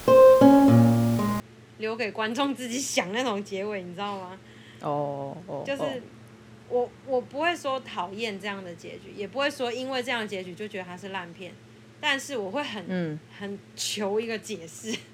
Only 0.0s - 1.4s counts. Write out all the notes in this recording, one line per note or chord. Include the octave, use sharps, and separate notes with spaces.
C5
C#4
A#2
G#3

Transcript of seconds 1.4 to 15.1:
留给观众自己想那种结尾，你知道吗？哦哦，就是我我不会说讨厌这样的结局，也不会说因为这样的结局就觉得它是烂片，但是我会很、嗯、很求一个解释，